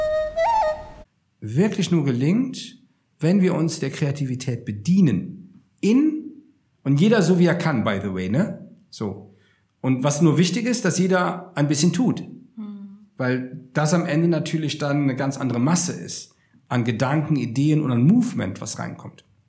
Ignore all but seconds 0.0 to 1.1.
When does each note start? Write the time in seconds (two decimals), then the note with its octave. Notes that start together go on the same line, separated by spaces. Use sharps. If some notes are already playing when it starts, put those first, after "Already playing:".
Already playing: D#5
0.36 E5
0.45 A#5
0.53 A5
0.62 D#5